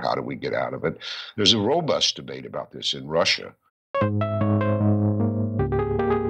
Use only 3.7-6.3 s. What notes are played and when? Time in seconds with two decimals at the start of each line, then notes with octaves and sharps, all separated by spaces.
3.95 C#5
4.01 G#2 C5
4.21 E5
4.41 G#2 C#5
4.61 C5
4.80 G#2
5.20 A#3
5.59 C#2 G4
5.72 G4
5.79 G#4
5.99 A#3 G4
6.10 G#4